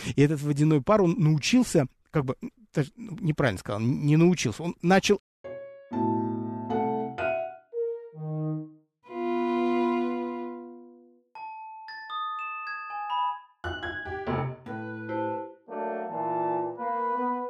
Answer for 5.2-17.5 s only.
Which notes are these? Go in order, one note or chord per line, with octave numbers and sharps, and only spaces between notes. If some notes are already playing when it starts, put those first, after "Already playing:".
C#5
B1 A2 A5
C2 A3 F#5 A5
E5 F#5 F6 F#6 D#7
A#4
D#3
B3 F4 B4
A5
A6
D#6
E7
G#6
G#5
B5
F#6
G#6
G4
F1
A2 B4
E4 G4 C5 A5
F#3 A3 A#3 D4
A#2 E3 A5
A#3 B4
B3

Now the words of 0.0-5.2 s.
И этот водяной пар, он научился, как бы, ну, неправильно сказал, не научился, он начал